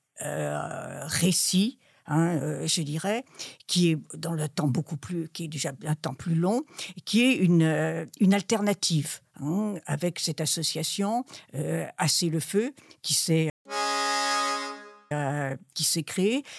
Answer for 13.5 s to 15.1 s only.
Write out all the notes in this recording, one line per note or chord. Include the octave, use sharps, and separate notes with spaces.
G#3 C#4 G#4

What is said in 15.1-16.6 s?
euh, qui s'est créée